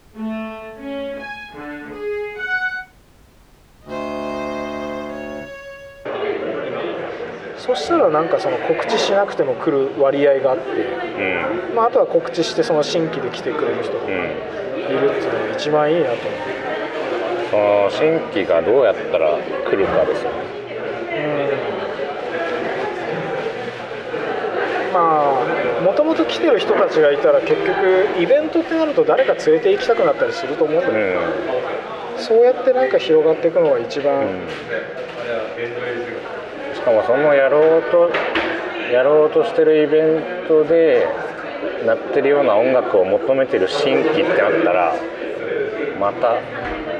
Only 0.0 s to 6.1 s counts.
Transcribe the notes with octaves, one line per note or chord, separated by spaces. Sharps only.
A3
C#4
G#5
D3
G#4
F#5
D2 C5 D#5
C#5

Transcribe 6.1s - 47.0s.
そしたらなんかその告知しなくても来る割合があって、うん。まあ、あとは告知してその新規で来てくれる人がいるうんっていうのが一番いいなと思う、その新規がどうやったら来るかですよね。まあもともと来てる人たちがいたら結局イベントってなると誰か連れて行きたくなったりすると思うんだけど、うん。そうやってなんか広がっていくのが一番、うんしかもそのやろうとやろうとしてるイベントでなってるような音楽を求めてる新規ってなったらまた